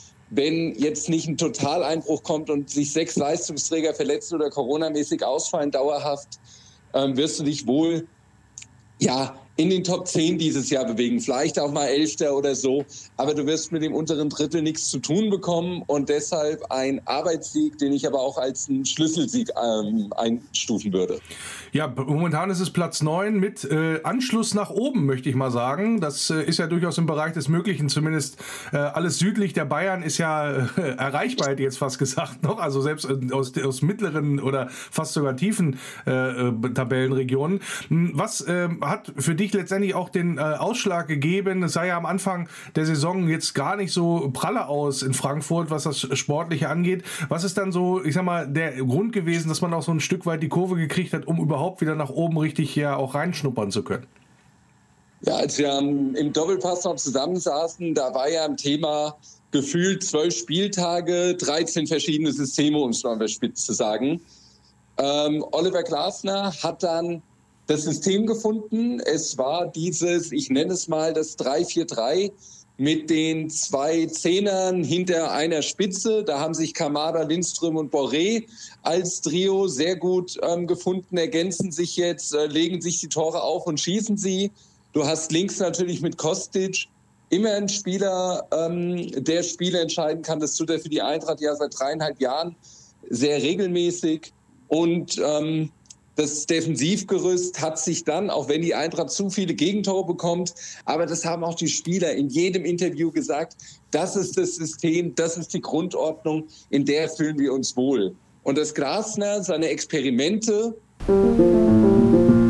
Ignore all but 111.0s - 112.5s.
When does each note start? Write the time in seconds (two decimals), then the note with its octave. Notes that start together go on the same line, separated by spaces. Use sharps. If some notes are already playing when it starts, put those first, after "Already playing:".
111.08 G3
111.23 A#3
111.39 F3
111.53 A3
111.68 A2
111.83 G3
111.98 A#2
112.13 F3
112.28 A#2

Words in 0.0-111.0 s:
wenn jetzt nicht ein Totaleinbruch kommt und sich sechs Leistungsträger verletzen oder coronamäßig ausfallen dauerhaft, ähm, wirst du dich wohl ja in den Top 10 dieses Jahr bewegen, vielleicht auch mal Elfter oder so, aber du wirst mit dem unteren Drittel nichts zu tun bekommen und deshalb ein Arbeitssieg, den ich aber auch als einen Schlüsselsieg ähm, einstufen würde. Ja, momentan ist es Platz 9 mit äh, Anschluss nach oben, möchte ich mal sagen. Das äh, ist ja durchaus im Bereich des Möglichen, zumindest äh, alles südlich der Bayern ist ja äh, erreichbar, hätte ich jetzt fast gesagt noch, also selbst aus, aus mittleren oder fast sogar tiefen äh, äh, Tabellenregionen. Hm, was hat für dich dich letztendlich auch den äh, Ausschlag gegeben. Es sah ja am Anfang der Saison jetzt gar nicht so pralle aus in Frankfurt, was das Sportliche angeht. Was ist dann so, ich sag mal, der Grund gewesen, dass man auch so ein Stück weit die Kurve gekriegt hat, um überhaupt wieder nach oben richtig ja auch reinschnuppern zu können? Ja, als wir im Doppelpass noch zusammensaßen, da war ja ein Thema gefühlt zwölf Spieltage, 13 verschiedene Systeme, um es mal spitz zu sagen. Ähm, Oliver Glasner hat dann das System gefunden. Es war dieses, ich nenne es mal das 3-4-3 mit den zwei Zehnern hinter einer Spitze. Da haben sich Kamada, Lindström und Boré als Trio sehr gut ähm, gefunden, ergänzen sich jetzt, äh, legen sich die Tore auf und schießen sie. Du hast links natürlich mit Kostic immer einen Spieler, ähm, der Spiele entscheiden kann. Das tut er für die Eintracht ja seit dreieinhalb Jahren sehr regelmäßig. Und ähm, das Defensivgerüst hat sich dann, auch wenn die Eintracht zu viele Gegentore bekommt, aber das haben auch die Spieler in jedem Interview gesagt, das ist das System, das ist die Grundordnung, in der fühlen wir uns wohl. Und dass Glasner seine Experimente